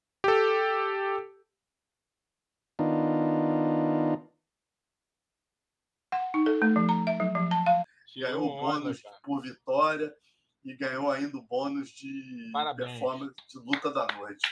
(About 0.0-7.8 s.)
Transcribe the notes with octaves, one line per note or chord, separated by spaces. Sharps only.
G4 A4
D#3 B3 D4 D#4 F4
F#5
D#4
A4
A3
F3
A#5
E5
F#3
F3
A5
F5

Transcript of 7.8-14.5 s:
Tirou ganhou o bônus por vitória e ganhou ainda o bônus de Parabéns. performance de luta da noite.